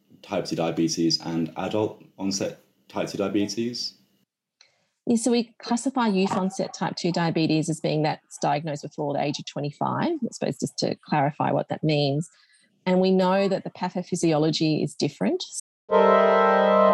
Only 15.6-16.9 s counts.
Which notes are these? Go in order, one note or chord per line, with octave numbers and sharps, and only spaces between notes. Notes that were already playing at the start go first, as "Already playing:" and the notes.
G3 A4 A#4 C5 D#5 E5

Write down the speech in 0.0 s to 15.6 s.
type 2 diabetes and adult onset type 2 diabetes? Yeah, so we classify youth onset type 2 diabetes as being that's diagnosed before the age of 25. I suppose just to clarify what that means. And we know that the pathophysiology is different,